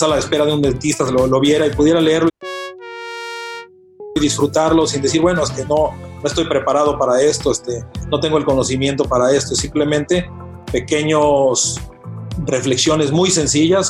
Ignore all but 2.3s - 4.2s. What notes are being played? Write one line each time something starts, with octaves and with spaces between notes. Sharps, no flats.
F#4 C#5
A#4
G#4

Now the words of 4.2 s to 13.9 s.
y disfrutarlo sin decir, bueno, es que no, no estoy preparado para esto, este, no tengo el conocimiento para esto, simplemente pequeños reflexiones muy sencillas,